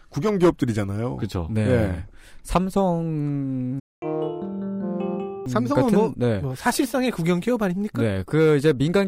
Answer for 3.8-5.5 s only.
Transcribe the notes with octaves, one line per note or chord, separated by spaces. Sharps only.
D#3 F4
A4
G3
G3
F3 A3
G4
G4